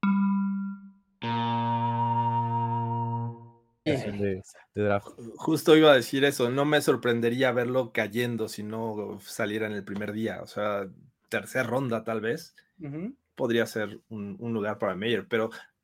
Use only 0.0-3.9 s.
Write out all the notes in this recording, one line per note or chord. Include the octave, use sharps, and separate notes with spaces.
G3
A#2 A#5